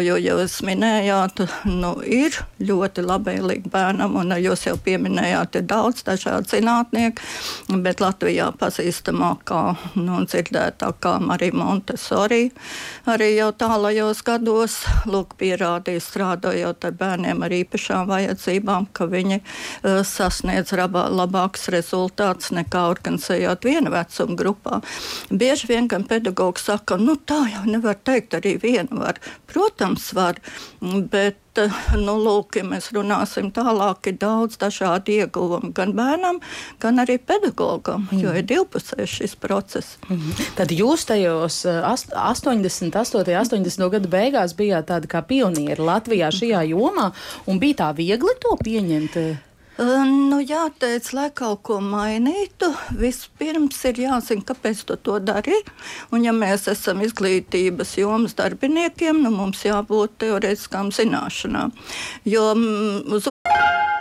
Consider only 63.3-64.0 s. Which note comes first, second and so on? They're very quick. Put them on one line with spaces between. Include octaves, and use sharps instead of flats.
F5 G#5 G6 F6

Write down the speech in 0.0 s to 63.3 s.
jau jūs minējāt, nu, ir ļoti labvēlīga bērnam. Jūs jau pieminējāt, ir daudz dažādu zinātnieku, bet Latvijā pazīstamākā nu, dzirdētākā arī Montesori. Arī jau tālajos gados lūk, pierādīja, strādājot ar bērniem ar īpašām vajadzībām, ka viņi uh, sasniedz rabā, labāks rezultāts nekā organizējot vienu vecumu grupā. Bieži vien gan pedagogs saka, nu tā jau nevar teikt, arī vienu var. Protams, var, bet nu, lūk, ja mēs runāsim tālāk, ir daudz dažādu ieguvumu gan bērnam, gan arī pedagogam, mm. jo ir divpusējs šis process. Mm. Tad jūs tajos 88. 80. gadu beigās bijāt tādi kā pionieri Latvijā šajā jomā, un bija tā viegli to pieņemt? Nu, jāteic, lai kaut ko mainītu, vispirms ir jāzina, kāpēc tu to dari. Un, ja mēs esam izglītības jomas darbiniekiem, nu, mums jābūt teorētiskām zināšanām. Jo uz